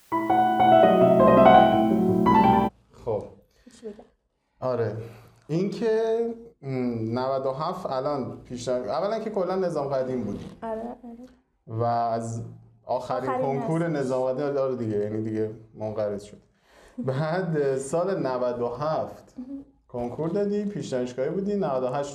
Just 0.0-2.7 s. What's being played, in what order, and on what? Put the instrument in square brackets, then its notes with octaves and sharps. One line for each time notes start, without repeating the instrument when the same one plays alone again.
[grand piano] E4 B5
E4 F#5
E4
F#5
E4
E5
F#3 D#5
C3 E5
C2 C5
D#5
C4 E5
F#5
E4 G5
A2
F#3
A2
C2 B5
A5
C2 G5
A5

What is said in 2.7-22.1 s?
خب. آره. این که 97 الان پیش اولا که کلا نظام قدیم بود. آره آره. و از آخرین, کنکور نظام. قدیم داره دیگه یعنی دیگه منقرض شد. بعد سال 97 کنکور دادی پیش دانشگاهی بودی 98